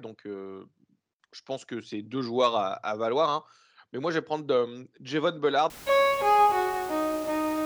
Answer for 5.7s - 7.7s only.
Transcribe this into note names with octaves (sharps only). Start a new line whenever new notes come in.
C#5
G#4
F#4
D#4
D#4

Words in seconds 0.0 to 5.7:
Donc, euh, je pense que c'est deux joueurs à, valoir. Hein. Mais moi, je vais prendre euh, Javon Bellard.